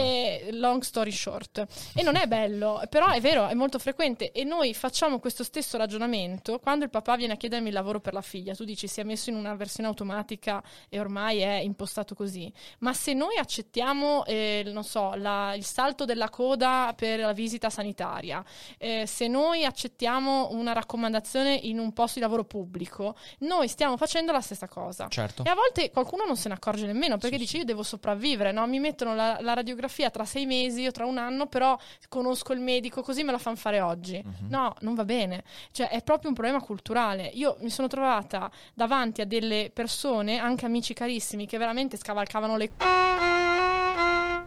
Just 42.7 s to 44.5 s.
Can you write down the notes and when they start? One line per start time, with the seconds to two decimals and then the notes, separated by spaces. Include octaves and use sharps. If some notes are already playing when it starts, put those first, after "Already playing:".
42.80 F#4
43.20 F4
43.58 F#4
43.96 F4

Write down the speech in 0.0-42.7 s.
E, long story short. E non è bello, però è vero, è molto frequente e noi facciamo questo stesso ragionamento quando il papà viene a chiedermi il lavoro per la figlia. Tu dici si è messo in una versione automatica e ormai è impostato così. Ma se noi accettiamo, eh, non so, la, il salto della coda per la visita sanitaria, eh, se noi accettiamo una raccomandazione in un posto di lavoro pubblico, noi stiamo facendo la stessa cosa. Certo. E a volte qualcuno non se ne accorge nemmeno perché sì, dice io devo sopravvivere, no? mi mettono la, la, radiografia tra sei mesi o tra un anno, però conosco il medico, così me la fanno fare oggi. Uh-huh. No, non va bene. Cioè, è proprio un problema culturale. Io mi sono trovata davanti a delle persone, anche amici carissimi, che veramente scavalcavano le